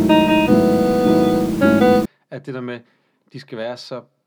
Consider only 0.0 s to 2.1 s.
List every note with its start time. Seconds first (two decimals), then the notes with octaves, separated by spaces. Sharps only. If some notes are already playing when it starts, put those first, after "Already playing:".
Already playing: G#2 D#3 F#3 A3 E4
0.09 D#4
0.28 D#4
0.48 G#2 D#3 F#3 A3 B3 E4
1.04 G#2 D#3 F#3 A3 E4
1.61 G#2 D#3 F#3 A3 C#4 E4
1.81 B3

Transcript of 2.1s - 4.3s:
at det der med, de skal være så